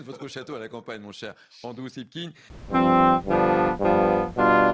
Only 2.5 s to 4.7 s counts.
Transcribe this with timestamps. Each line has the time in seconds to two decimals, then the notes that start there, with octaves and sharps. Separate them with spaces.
2.70 G2 F3 C4
3.26 G2 D3 F3 B3 D4
3.81 G2 F3 B3
4.37 B2 G3 D4 F4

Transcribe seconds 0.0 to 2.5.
de votre château à la campagne, mon cher Andrew Sipkin.